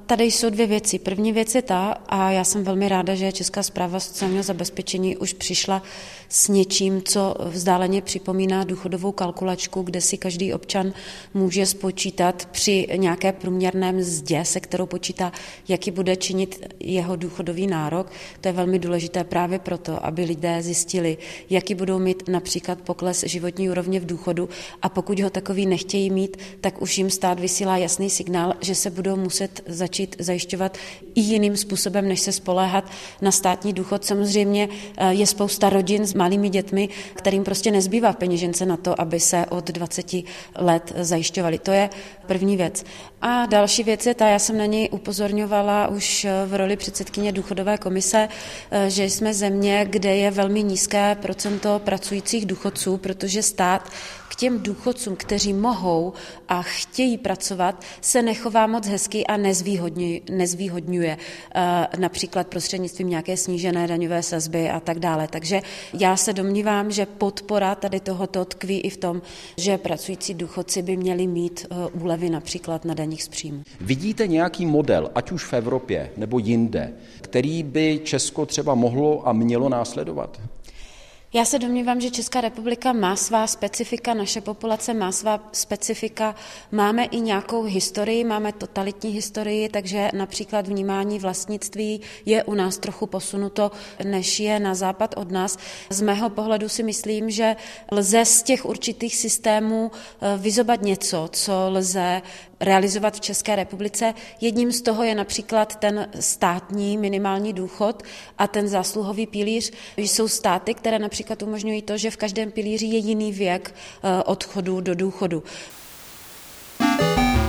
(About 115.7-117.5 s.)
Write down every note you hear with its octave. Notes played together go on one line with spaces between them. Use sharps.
A#3 C4 D4
E3 G#4 D5
G1 B3 G5
D2 A2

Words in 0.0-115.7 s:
Tady jsou dvě věci. První věc je ta, a já jsem velmi ráda, že Česká zpráva sociálního zabezpečení už přišla s něčím, co vzdáleně připomíná důchodovou kalkulačku, kde si každý občan může spočítat při nějaké průměrné mzdě, se kterou počítá, jaký bude činit jeho důchodový nárok. To je velmi důležité právě proto, aby lidé zjistili, jaký budou mít například pokles životní úrovně v důchodu a pokud ho takový nechtějí mít, tak už jim stát vysílá jasný signál, že se budou muset začít zajišťovat i jiným způsobem, než se spoléhat na státní důchod. Samozřejmě je spousta rodin s malými dětmi, kterým prostě nezbývá peněžence na to, aby se od 20 let zajišťovali. To je první věc. A další věc je ta, já jsem na něj upozorňovala už v roli předsedkyně důchodové komise, že jsme země, kde je velmi nízké procento pracujících důchodců, protože stát těm důchodcům, kteří mohou a chtějí pracovat, se nechová moc hezky a nezvýhodňuje, nezvýhodňuje například prostřednictvím nějaké snížené daňové sazby a tak dále. Takže já se domnívám, že podpora tady tohoto tkví i v tom, že pracující důchodci by měli mít úlevy například na daních z příjmu. Vidíte nějaký model, ať už v Evropě nebo jinde, který by Česko třeba mohlo a mělo následovat? Já se domnívám, že Česká republika má svá specifika, naše populace má svá specifika, máme i nějakou historii, máme totalitní historii, takže například vnímání vlastnictví je u nás trochu posunuto, než je na západ od nás. Z mého pohledu si myslím, že lze z těch určitých systémů vyzobat něco, co lze realizovat v České republice. Jedním z toho je například ten státní minimální důchod a ten zásluhový pilíř. Jsou státy, které například umožňují to, že v každém pilíři je jiný věk odchodu do důchodu.